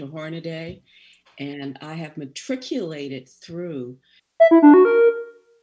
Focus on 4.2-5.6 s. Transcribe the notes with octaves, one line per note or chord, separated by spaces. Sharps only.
E5
E4
D4
F#4
A#4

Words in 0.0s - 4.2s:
Hornaday, and I have matriculated through